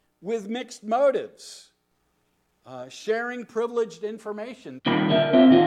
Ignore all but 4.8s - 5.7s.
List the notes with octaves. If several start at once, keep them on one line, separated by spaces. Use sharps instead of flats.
C2 A#2 D#3 B5
D3 A#4 E5
C4 F4 C#5 E5
A#2 D#3 F4 F#4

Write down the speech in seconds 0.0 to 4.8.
with mixed motives, uh, sharing privileged information.